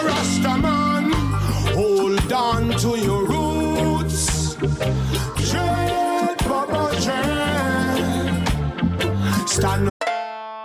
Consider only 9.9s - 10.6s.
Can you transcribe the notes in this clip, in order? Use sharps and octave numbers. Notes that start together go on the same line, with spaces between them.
E5
A3 F5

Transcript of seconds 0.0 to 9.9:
Rasta man, hold on to your roots. Stand